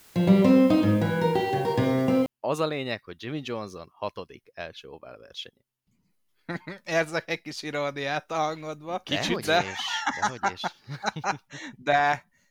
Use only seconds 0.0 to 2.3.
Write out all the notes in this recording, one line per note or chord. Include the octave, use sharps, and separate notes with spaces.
F3
G3
C4
D#4
G#2
E3
A#4
G4
C#3
A#4
C3
C4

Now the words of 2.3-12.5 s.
Az a lényeg, hogy Jimmy Johnson hatodik első oval versenyén. Érzek egy kis iróniát a hangodba. Kicsit, de... Is, dehogy is. de,